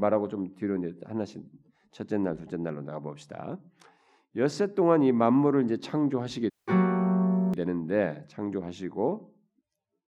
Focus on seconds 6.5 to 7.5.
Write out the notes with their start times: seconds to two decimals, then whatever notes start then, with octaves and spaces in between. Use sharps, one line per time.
6.67 F#3 A3 A#3 F#4 G4